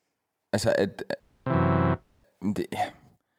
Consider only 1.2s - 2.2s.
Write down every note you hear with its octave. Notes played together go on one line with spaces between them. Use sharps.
F#2 C3 E3